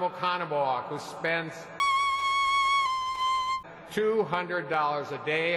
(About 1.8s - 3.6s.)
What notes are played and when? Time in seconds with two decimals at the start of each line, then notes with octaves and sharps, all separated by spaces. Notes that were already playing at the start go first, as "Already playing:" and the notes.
Already playing: C#6
2.21 C#6
2.85 C6
3.17 C6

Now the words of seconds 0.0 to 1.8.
Oconomowoc who spends